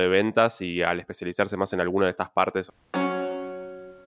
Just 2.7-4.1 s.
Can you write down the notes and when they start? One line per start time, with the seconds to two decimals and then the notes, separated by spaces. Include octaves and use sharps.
2.94 F#3 C#4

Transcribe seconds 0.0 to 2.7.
de ventas y al especializarse más en alguna de estas partes,